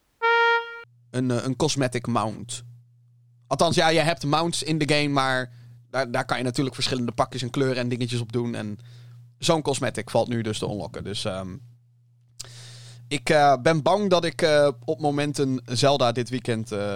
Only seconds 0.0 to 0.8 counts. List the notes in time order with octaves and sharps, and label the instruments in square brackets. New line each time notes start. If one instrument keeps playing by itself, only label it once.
[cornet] A#4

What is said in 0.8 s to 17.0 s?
Een, uh, een cosmetic mount. Althans, ja, je hebt mounts in de game, maar daar, daar kan je natuurlijk verschillende pakjes en kleuren en dingetjes op doen. En zo'n cosmetic valt nu dus te unlocken. Dus um, ik uh, ben bang dat ik op momenten Zelda dit weekend